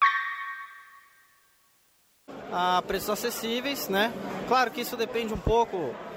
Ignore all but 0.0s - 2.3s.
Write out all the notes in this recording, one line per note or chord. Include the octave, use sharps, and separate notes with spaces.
C#6 G6 A6 A#6